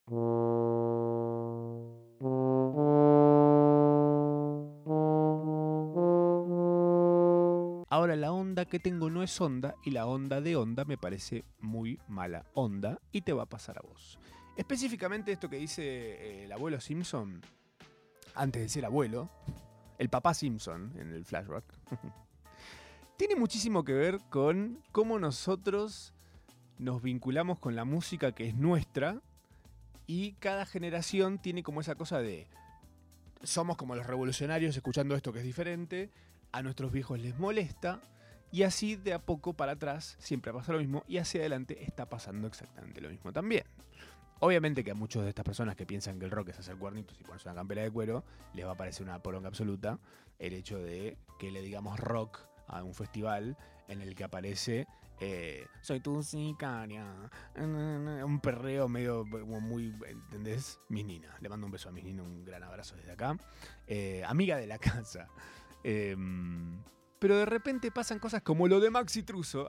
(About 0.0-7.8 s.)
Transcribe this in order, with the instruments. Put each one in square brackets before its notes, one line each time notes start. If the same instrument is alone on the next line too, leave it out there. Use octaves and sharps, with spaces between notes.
[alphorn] A#2
C3
D3
D#3
D#3
F3
F3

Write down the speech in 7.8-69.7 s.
Ahora la onda que tengo no es onda y la onda de onda me parece muy mala onda y te va a pasar a vos. Específicamente esto que dice eh, el abuelo Simpson, antes de ser abuelo, el papá Simpson en el flashback, tiene muchísimo que ver con cómo nosotros nos vinculamos con la música que es nuestra y cada generación tiene como esa cosa de somos como los revolucionarios escuchando esto que es diferente, a nuestros viejos les molesta y así de a poco para atrás siempre pasa lo mismo y hacia adelante está pasando exactamente lo mismo también. Obviamente que a muchos de estas personas que piensan que el rock es hacer cuernitos y ponerse una campera de cuero, les va a parecer una poronga absoluta el hecho de que le digamos rock a un festival en el que aparece eh, soy tu sicaria. Un perreo medio muy, ¿entendés? Mis Nina. Le mando un beso a mis Nina, un gran abrazo desde acá. Eh, amiga de la casa. Em, pero de repente pasan cosas como lo de Maxi Truso.